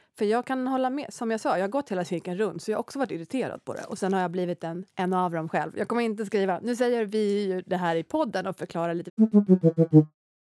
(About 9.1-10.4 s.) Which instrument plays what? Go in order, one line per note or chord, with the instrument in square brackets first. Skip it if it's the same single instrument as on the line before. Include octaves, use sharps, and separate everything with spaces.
[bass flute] A3
G#3
F#3
E3
E3
D#3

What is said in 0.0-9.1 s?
för jag kan hålla med. Som jag sa, jag har gått hela cirkeln runt, så jag har också varit irriterad på det. Och sen har jag blivit en, en av dem själv. Jag kommer inte skriva, nu säger vi ju det här i podden och förklarar lite